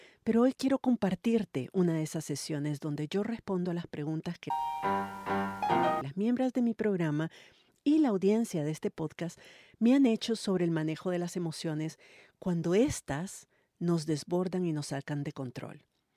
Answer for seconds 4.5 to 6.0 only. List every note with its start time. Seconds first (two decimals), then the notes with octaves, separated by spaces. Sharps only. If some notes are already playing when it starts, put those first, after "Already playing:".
Already playing: G5 A#5
4.83 G2 G3
5.26 G2 G3
5.62 G#5
5.69 C2 A#2 F3 G5 A#5
5.83 D#5 G5